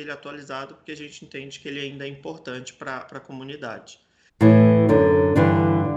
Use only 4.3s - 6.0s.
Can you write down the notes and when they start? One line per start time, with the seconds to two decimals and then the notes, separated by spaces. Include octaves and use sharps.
4.41 A2 E3
4.89 F#2 D3
5.36 G2 D3 E3 D4